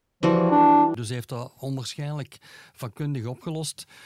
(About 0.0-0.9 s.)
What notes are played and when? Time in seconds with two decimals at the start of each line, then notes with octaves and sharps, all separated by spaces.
0.23 E3 F3 G3 F#4
0.51 D4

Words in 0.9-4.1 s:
Dus hij heeft dat onwaarschijnlijk vakkundig opgelost.